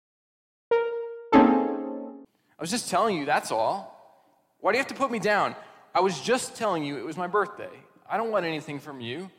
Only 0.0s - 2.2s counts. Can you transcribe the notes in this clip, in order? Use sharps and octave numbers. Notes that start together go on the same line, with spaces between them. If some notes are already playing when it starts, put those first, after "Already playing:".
A#4
A#3 C4 C#4 D#4 G#4 A4